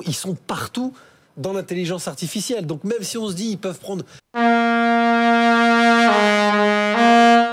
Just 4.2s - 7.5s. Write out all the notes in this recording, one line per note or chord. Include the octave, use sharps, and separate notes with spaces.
A#3
G#3
G#3
A#3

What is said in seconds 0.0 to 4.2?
Ils sont partout dans l'intelligence artificielle. Donc même si on se dit ils peuvent prendre